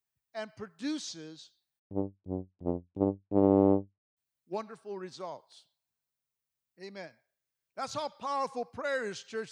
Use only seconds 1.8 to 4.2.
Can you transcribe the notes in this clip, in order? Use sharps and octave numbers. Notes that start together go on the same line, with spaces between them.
G2
F#2
F2
G2
G2